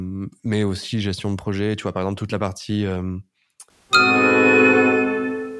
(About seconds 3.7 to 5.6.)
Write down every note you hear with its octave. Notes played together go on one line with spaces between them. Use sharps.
G#2 B2 C4 F#4 A4 D#6 F6 D#7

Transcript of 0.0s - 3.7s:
mais aussi gestion de projet. Tu vois par exemple toute la partie